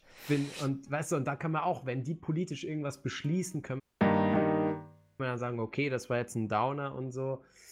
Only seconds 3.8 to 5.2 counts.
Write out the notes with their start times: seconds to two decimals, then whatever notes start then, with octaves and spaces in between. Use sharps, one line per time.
4.01 G2 D#3 A#3 D#4
4.34 G2 D#3 A#3 D#4